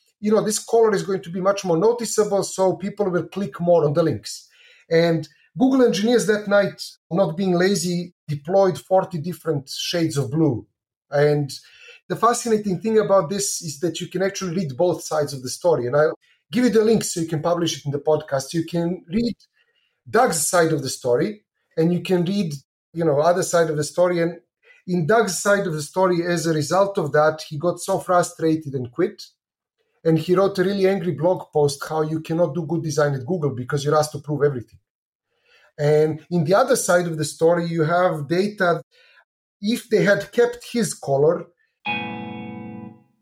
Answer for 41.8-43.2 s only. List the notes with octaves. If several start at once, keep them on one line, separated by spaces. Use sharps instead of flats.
C2 F#2 A2 B3 G#5